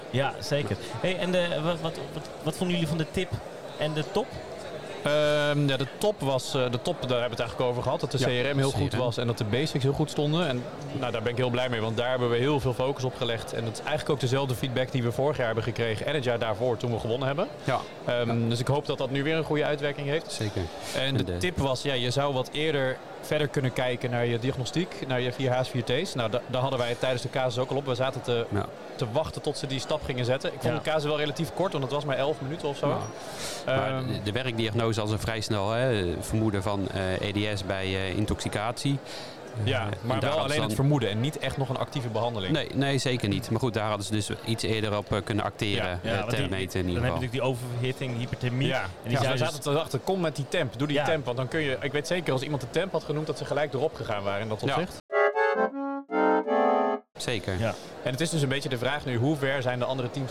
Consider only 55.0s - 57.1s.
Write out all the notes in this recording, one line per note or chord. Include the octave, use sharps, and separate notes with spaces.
G4 G#4 C#5 D5 E5 F5
G#4 A4 C#5 F#5 A5
G3 A3 C4 F4 A4 C5
C#4
G3 C4 D#4 A4 F5
A3 B3 C4 G#4 A4 D5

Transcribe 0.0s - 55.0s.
Ja, zeker. Hey, en de, wat, wat, wat, wat vonden jullie van de tip en de top? Ehm, ja, de top was, eh, de top, daar hebben we het eigenlijk over gehad. Dat de Ja, CRM heel goed was en dat de basics heel goed stonden. En nou, daar ben ik heel blij mee, want daar hebben we heel veel focus op gelegd. En dat is eigenlijk ook dezelfde feedback die we vorig jaar hebben gekregen en het jaar daarvoor toen we gewonnen hebben. ja, Ehm, Dus ik hoop dat dat nu weer een goede uitwerking heeft. zeker. En de De- tip was, ja, je zou wat eerder verder kunnen kijken naar je diagnostiek, naar je 4H's, 4T's. Nou, da- daar hadden wij tijdens de casus ook al op. We zaten te, Ja. te wachten tot ze die stap gingen zetten. Ik vond Ja. de casus wel relatief kort, want het was maar 11 minuten of zo. Nou, Maar Ehm, de, de werkdiagnose als een vrij snel hè, vermoeden van eh, EDS bij eh, intoxicatie. Ja, Eh, maar daar wel alleen dan- het vermoeden en niet echt nog een actieve behandeling. Nee, nee, zeker niet. Maar goed, daar hadden ze dus iets eerder op eh, kunnen acteren. Ja, Ja, Ja, want die- thermometer in dan ieder heb je geval. natuurlijk die oververhitting, hyperthermie. Ja, En die ja, dus- zaten te wachten. Kom met die temp. Doe die Ja. temp. Want dan kun je... Ik weet zeker, als iemand de temp had genoemd, dat ze gelijk erop gegaan waren in dat Ja, opzicht.